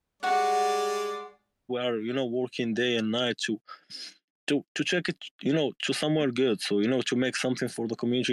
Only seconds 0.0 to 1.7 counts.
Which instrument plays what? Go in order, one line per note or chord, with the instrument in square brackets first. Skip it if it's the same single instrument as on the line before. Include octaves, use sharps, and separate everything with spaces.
[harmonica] G3 G#3 D5 [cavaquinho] F#4 F#5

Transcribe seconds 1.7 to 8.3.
We are you know working day and night to to to check it you know to somewhere good. So you know to make something for the community.